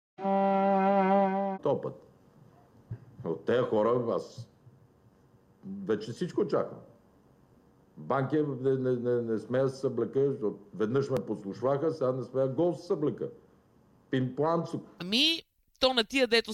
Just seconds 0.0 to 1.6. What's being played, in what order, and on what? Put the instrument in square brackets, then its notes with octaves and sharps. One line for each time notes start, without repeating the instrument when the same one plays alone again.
[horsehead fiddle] G3